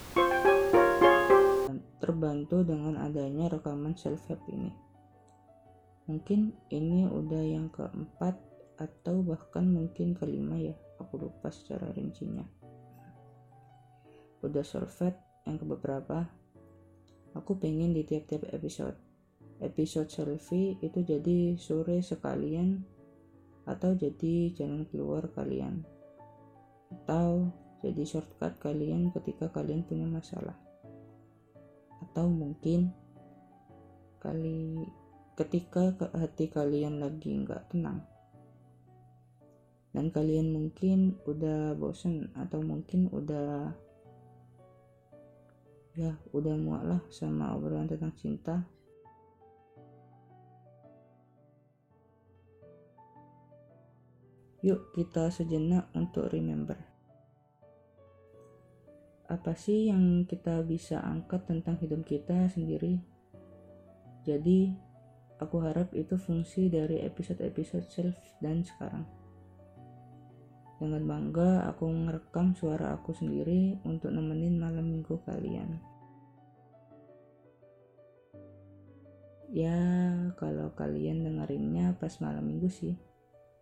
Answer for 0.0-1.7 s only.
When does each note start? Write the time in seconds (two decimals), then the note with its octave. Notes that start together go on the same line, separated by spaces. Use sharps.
0.16 F4 C5 C#6
0.31 G5
0.45 G4 C#5 G#5
0.73 F4 A#4 C#5
1.01 F4 G#4 C#5 C6
1.30 G4 C5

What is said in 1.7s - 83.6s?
terbantu dengan adanya rekaman self help ini. Mungkin ini udah yang keempat atau bahkan mungkin kelima ya, aku lupa secara rincinya. Udah help yang ke beberapa. Aku pengen di tiap-tiap episode. Episode selfie itu jadi sore sekalian atau jadi jalan keluar kalian. Atau jadi shortcut kalian ketika kalian punya masalah. Atau mungkin kali ketika hati kalian lagi nggak tenang. Dan kalian mungkin udah bosen atau mungkin udah ya udah muak lah sama obrolan tentang cinta Yuk kita sejenak untuk remember. apa sih yang kita bisa angkat tentang hidup kita sendiri. Jadi, aku harap itu fungsi dari episode-episode self dan sekarang. Dengan bangga, aku merekam suara aku sendiri untuk nemenin malam minggu kalian. Ya, kalau kalian dengerinnya pas malam minggu sih.